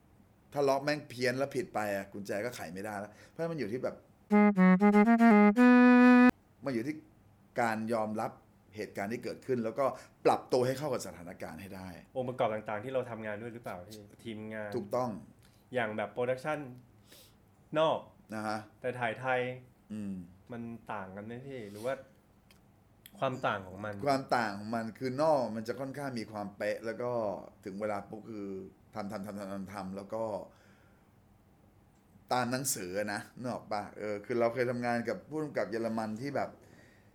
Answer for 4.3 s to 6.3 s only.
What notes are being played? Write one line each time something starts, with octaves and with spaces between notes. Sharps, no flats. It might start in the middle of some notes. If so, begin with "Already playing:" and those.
G#3
F#3
G#3
G#3
A#3
A#3
G#3
B3